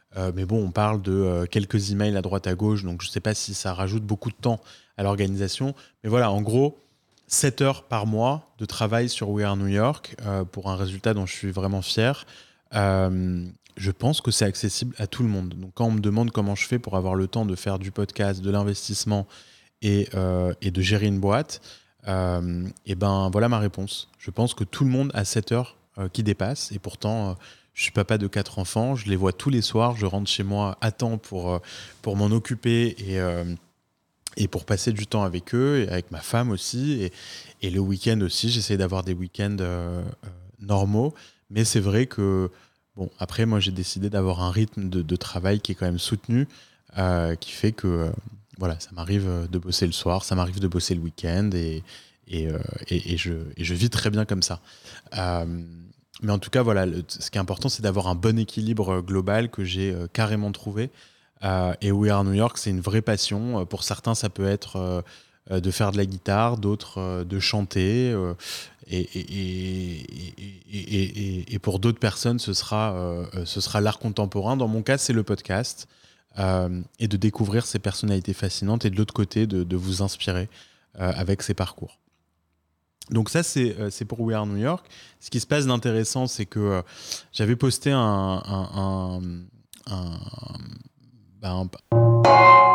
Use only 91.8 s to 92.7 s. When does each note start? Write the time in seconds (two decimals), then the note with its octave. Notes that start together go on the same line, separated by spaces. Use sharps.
91.92 A#2
92.25 F#3 G#5 C6